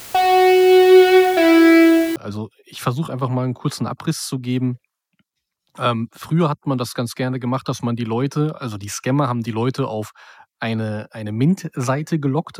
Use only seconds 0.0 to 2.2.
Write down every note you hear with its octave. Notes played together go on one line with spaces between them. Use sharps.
F#4
E4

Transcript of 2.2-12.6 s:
Also ich versuche einfach mal einen kurzen Abriss zu geben. Ähm, früher hat man das ganz gerne gemacht, dass man die Leute, also die Scammer haben die Leute auf eine, eine Mint-Seite gelockt.